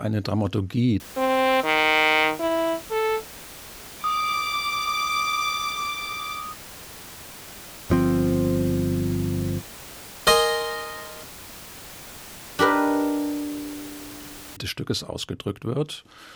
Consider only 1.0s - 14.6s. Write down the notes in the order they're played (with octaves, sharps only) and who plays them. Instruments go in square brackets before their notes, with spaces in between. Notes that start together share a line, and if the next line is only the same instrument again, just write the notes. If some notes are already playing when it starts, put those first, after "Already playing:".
[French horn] C4
D#3
E4
A4
[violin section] D6 [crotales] D#6
[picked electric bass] G1 F3 C4
[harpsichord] A#4 D#5 G#5 A#5 C6
[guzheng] D4 G4 A#4 B4 D#5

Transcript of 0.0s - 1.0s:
eine Dramaturgie